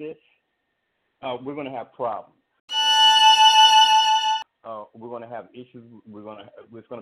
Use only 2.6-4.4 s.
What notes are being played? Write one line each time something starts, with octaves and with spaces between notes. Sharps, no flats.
A5 F#6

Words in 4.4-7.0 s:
Uh, we're going to have issues. We're going to there's going